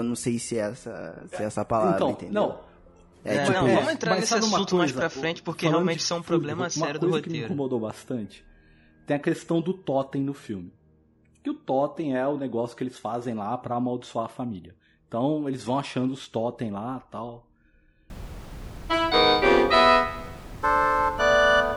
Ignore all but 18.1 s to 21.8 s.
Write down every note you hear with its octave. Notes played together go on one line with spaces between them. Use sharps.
E4
G#2 D#3 B3 A#4 F#5
F2 A#2 C#3 B3 G4
B3 G#4 D#5 E5
D4 A4 C5
A3 B3 D5 F#6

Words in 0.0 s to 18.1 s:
Eu não sei se é essa, se é essa palavra, Então, entendeu? não, É, É, tipo não, isso. vamos entrar nesse assunto mais coisa? pra frente, porque realmente isso é um problema sério do coisa que me roteiro. incomodou bastante tem a questão do totem no filme. Que o totem é o negócio que eles fazem lá pra amaldiçoar a família. Então eles vão achando os totem lá tal.